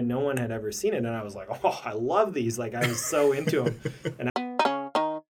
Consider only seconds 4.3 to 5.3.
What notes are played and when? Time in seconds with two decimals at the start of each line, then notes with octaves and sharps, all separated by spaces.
4.36 B3
4.59 D#4
4.65 C#3 C#4
4.95 D#3 D#4